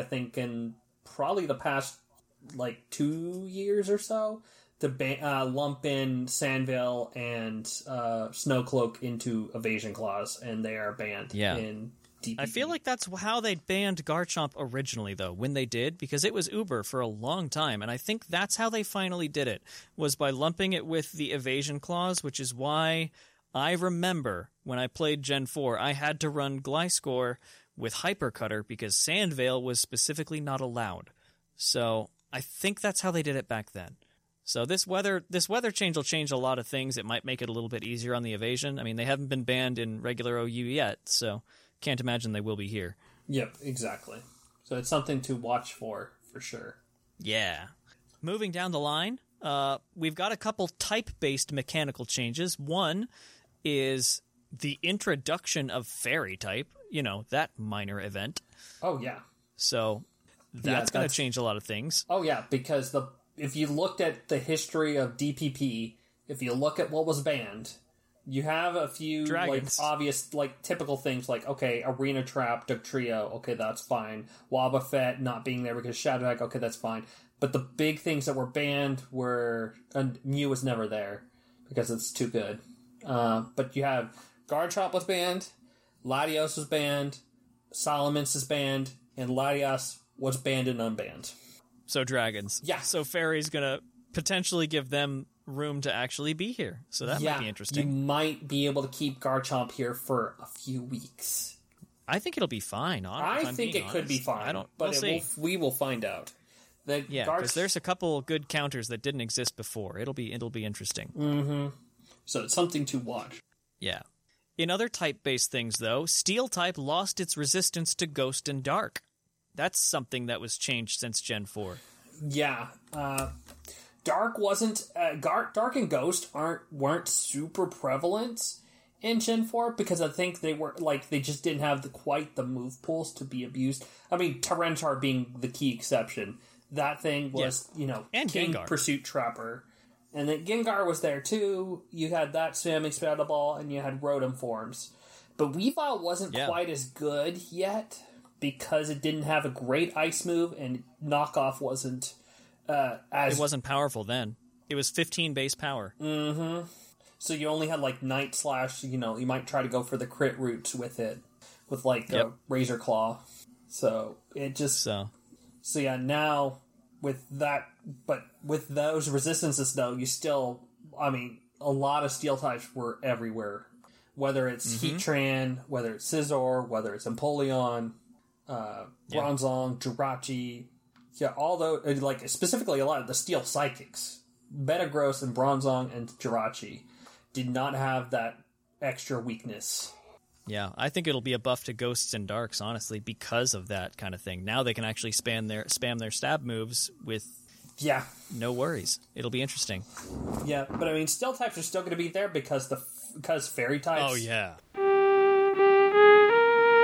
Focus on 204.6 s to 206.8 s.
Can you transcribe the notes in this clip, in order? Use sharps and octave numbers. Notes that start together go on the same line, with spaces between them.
G4
G4
G#4
A#4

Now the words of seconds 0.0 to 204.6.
I think in probably the past like two years or so to ba- uh, lump in Sand Veil and uh, Snowcloak into Evasion Clause, and they are banned. Yeah. In I feel like that's how they banned Garchomp originally, though, when they did, because it was Uber for a long time, and I think that's how they finally did it, was by lumping it with the evasion clause, which is why I remember when I played Gen 4, I had to run Gliscor with Hypercutter because Sand Veil was specifically not allowed. So I think that's how they did it back then. So this weather this weather change will change a lot of things. It might make it a little bit easier on the evasion. I mean, they haven't been banned in regular OU yet, so can't imagine they will be here. Yep. Exactly. So it's something to watch for for sure. Yeah. Moving down the line, uh, we've got a couple type based mechanical changes. One is the introduction of fairy type, you know, that minor event. Oh yeah. So that's Yeah, going to change a lot of things. Oh yeah, because the if you looked at the history of DPP, if you look at what was banned, you have a few Dragons. like obvious like typical things like okay, Arena Trap, Dugtrio, okay, that's fine. Wobbuffet not being there because Shadow Tag, okay, that's fine. But the big things that were banned were and Mew was never there because it's too good. Uh, but you have Garchomp was banned, Latios was banned, Salamence is banned, and Latios was banned and unbanned. So dragons. Yeah. So fairy's going to potentially give them room to actually be here. So that might be interesting. You might be able to keep Garchomp here for a few weeks. I think it'll be fine. hon- if I think it could be fine. I don't. but we'll it will, we will find out. The yeah, Garch- because there's a couple good counters that didn't exist before. It'll be it'll be interesting. so it's something to watch. Yeah. In other type based things, though, Steel type lost its resistance to Ghost and Dark. That's something that was changed since Gen 4. Yeah, uh, Dark wasn't uh, Gar- Dark and Ghost aren't weren't super prevalent in Gen Four because I think they were like they just didn't have the, quite the move pools to be abused. I mean, Tyranitar being the key exception. That thing was you know And King Gengar. Pursuit Trapper, and then Gengar was there too. You had that Spamming Shadow Ball, and you had Rotom forms, but Weavile wasn't Yeah. quite as good yet because it didn't have a great ice move, and knockoff wasn't uh, as It wasn't powerful then. It was 15 base power. Mm-hmm. So you only had like Night Slash. You know, you might try to go for the crit routes with it, with like Yep. a Razor Claw. So it just so. So, yeah. Now with that, but with those resistances though, you still. I mean, a lot of Steel types were everywhere. Whether it's Heatran, whether it's Scizor, whether it's Empoleon, uh, Bronzong, Jirachi, yeah, although uh, like specifically a lot of the Steel Psychics, Metagross and Bronzong and Jirachi did not have that extra weakness. yeah, I think it'll be a buff to Ghosts and Darks, honestly, because of that kind of thing. Now they can actually spam their, spam their stab moves with Yeah, no worries. It'll be interesting. yeah, but I mean, Steel types are still going to be there because the because Fairy types Oh, yeah.